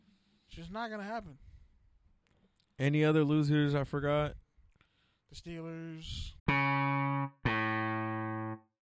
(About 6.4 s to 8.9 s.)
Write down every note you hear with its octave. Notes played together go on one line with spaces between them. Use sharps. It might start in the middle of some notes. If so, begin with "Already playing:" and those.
C#3
A2